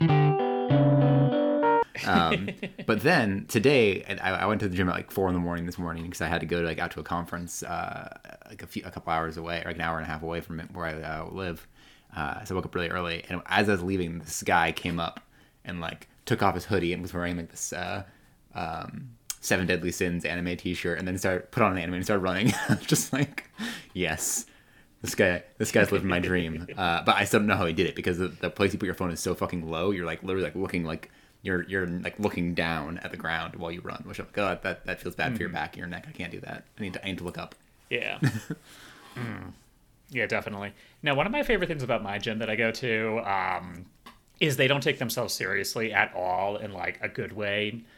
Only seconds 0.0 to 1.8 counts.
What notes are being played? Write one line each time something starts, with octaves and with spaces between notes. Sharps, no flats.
E3
D3 G4
B3
C#3 D4
B3
D4
A#4